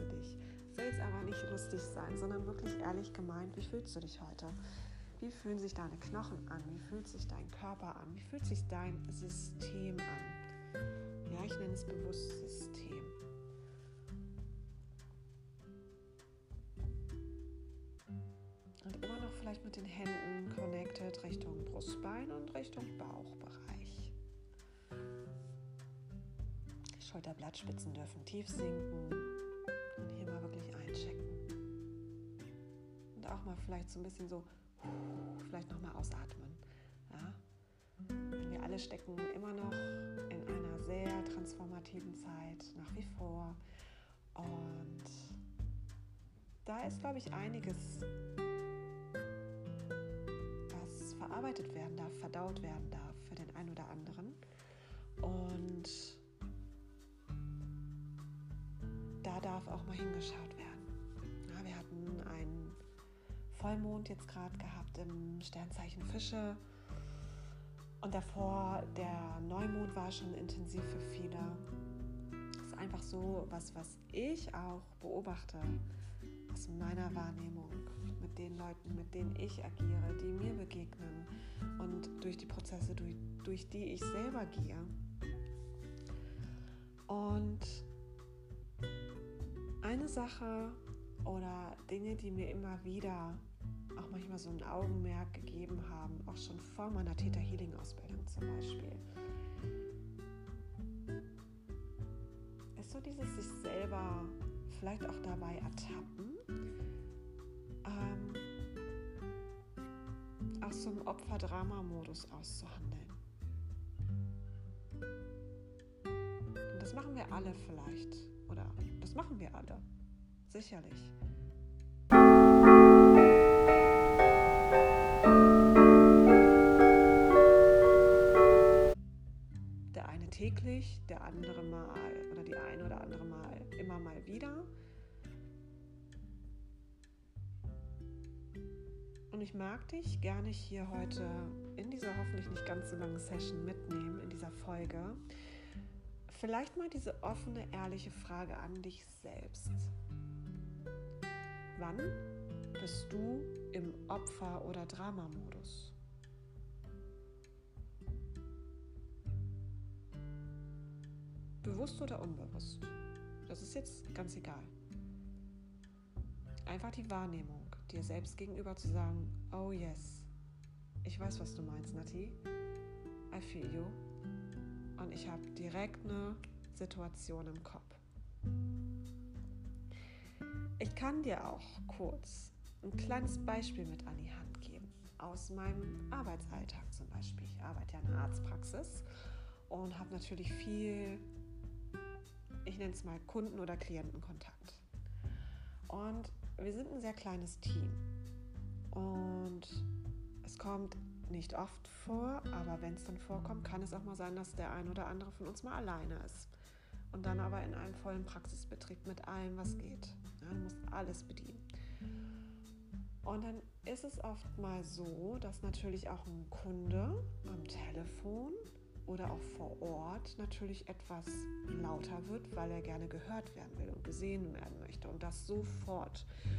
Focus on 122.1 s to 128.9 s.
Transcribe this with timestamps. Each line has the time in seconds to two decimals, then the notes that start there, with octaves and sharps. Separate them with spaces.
122.11 A3 C4 F#4 A4
122.63 A3 C4 F#4 A4
123.15 D#4 A4 D#5 F#5 A5
123.67 D#4 A4 D#5 F#5 A5
124.19 G4 C5 D#5 F#5 A5
124.71 G4 C5 D#5 F#5 A5
125.24 A3 D4 F#4 A4 D#5
125.76 A3 D4 F#4 A4 D#5
126.27 D4 G4 A#4 F#5
126.79 D4 G4 A#4 F#5
127.31 F#4 A#4 D5
127.82 F#4 A#4 D5
128.35 F#4 A4 D5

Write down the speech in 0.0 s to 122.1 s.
du dich? Soll es aber nicht lustig sein, sondern wirklich ehrlich gemeint, wie fühlst du dich heute? Wie fühlen sich deine Knochen an? Wie fühlt sich dein Körper an? Wie fühlt sich dein System an? Ja, ich nenne es bewusst System. Und immer noch vielleicht mit den Händen connected Richtung Brustbein und Richtung Bauchbereich. Schulterblattspitzen dürfen tief sinken und hier mal wirklich einchecken. Und auch mal vielleicht so ein bisschen so, vielleicht nochmal ausatmen. Alle stecken immer noch in einer sehr transformativen Zeit, nach wie vor. Und da ist, glaube ich, einiges, was verarbeitet werden darf, verdaut werden darf für den einen oder anderen. Und da darf auch mal hingeschaut werden. Ja, wir hatten einen Vollmond jetzt gerade gehabt im Sternzeichen Fische. Und davor, der Neumond war schon intensiv für viele. Das ist einfach so was, was ich auch beobachte. aus meiner Wahrnehmung, mit den Leuten, mit denen ich agiere, die mir begegnen und durch die Prozesse, durch, durch die ich selber gehe. Und eine Sache oder Dinge, die mir immer wieder so ein Augenmerk gegeben haben, auch schon vor meiner Theta Healing Ausbildung zum Beispiel, ist so dieses sich selber vielleicht auch dabei ertappen, ähm, aus so einem Opfer-Drama-Modus auszuhandeln. Und das machen wir alle vielleicht, oder das machen wir alle, sicherlich.